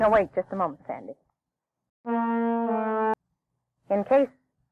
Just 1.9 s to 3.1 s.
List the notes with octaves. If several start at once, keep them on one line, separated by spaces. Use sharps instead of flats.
A#3
A3